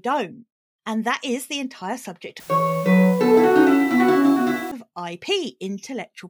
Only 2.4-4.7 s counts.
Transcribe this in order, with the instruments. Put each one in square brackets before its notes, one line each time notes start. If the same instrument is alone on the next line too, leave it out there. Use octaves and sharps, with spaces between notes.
[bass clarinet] E3 [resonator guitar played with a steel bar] C#5
[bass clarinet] F#3 [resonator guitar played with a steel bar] B4
[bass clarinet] B3 [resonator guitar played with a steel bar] A4
[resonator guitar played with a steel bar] E4
F#4
[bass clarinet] C#4 [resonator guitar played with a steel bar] D#4
[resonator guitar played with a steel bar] E4
[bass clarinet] B3 [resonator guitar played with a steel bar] E4
[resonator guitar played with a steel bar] F#4
E4
[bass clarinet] C#4
[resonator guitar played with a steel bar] E4
[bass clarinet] B3 [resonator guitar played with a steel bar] F#4
[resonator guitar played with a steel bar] E4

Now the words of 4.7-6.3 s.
of IP, intellectual